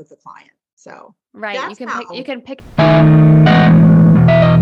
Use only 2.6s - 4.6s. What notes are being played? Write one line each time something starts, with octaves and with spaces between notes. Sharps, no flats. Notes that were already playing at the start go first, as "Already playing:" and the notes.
D#3 A3 D#4 E5 G#5
A2 E3 G#3 B3 D#5 F#5
E2 B2
E5
D#5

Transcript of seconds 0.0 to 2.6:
with the client. So right, you can how, pick, you can pick